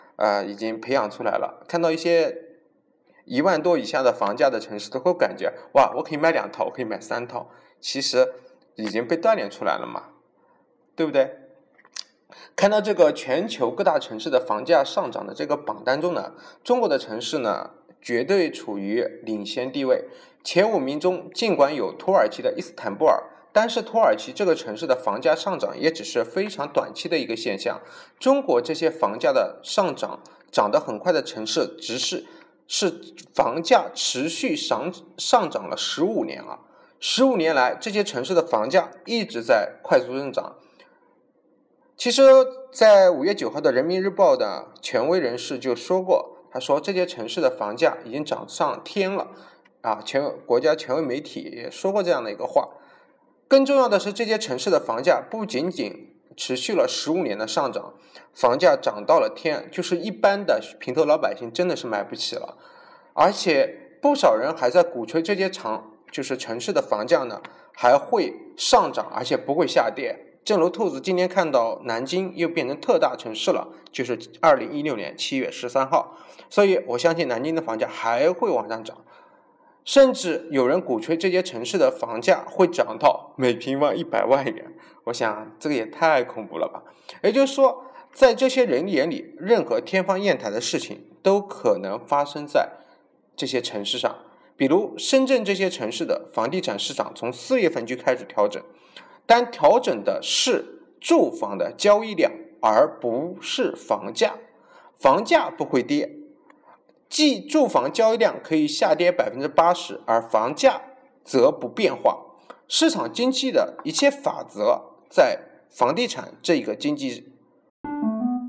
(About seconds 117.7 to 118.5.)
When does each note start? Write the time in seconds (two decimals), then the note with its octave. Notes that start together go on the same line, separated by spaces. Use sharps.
117.84 D4
118.02 A3
118.20 B3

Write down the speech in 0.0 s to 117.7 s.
啊已经培养出来了。看到一些一万多以下的房价的城市，都会感觉哇，我可以买两套，我可以买三套。其实已经被锻炼出来了嘛，对不对？看到这个全球各大城市的房价上涨的这个榜单中呢，中国的城市呢绝对处于领先地位。前五名中，尽管有土耳其的伊斯坦布尔，但是土耳其这个城市的房价上涨也只是非常短期的一个现象。中国这些房价的上涨涨得很快的城市，只是是房价持续上上涨了十五年了。十五年来，这些城市的房价一直在快速增长。其实，在五月九号的《人民日报》的权威人士就说过，他说这些城市的房价已经涨上天了，啊，全国家权威媒体也说过这样的一个话。更重要的是，这些城市的房价不仅仅持续了十五年的上涨，房价涨到了天，就是一般的平头老百姓真的是买不起了，而且不少人还在鼓吹这些城，就是城市的房价呢还会上涨，而且不会下跌。正如兔子今天看到南京又变成特大城市了，就是二零一六年七月十三号，所以我相信南京的房价还会往上涨，甚至有人鼓吹这些城市的房价会涨到每平方一百万元，我想这个也太恐怖了吧！也就是说，在这些人眼里，任何天方夜谭的事情都可能发生在这些城市上，比如深圳这些城市的房地产市场从四月份就开始调整。但调整的是住房的交易量，而不是房价。房价不会跌，即住房交易量可以下跌百分之八十，而房价则不变化。市场经济的一切法则在房地产这个经济